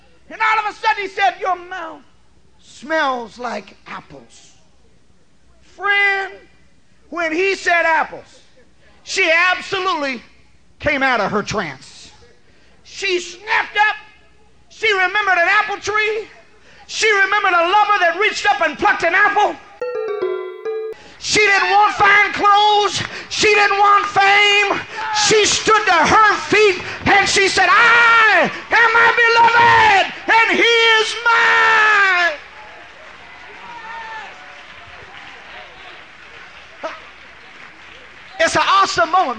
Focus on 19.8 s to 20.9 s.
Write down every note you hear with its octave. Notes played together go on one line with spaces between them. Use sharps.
B4
A4
G#4
F#4
A4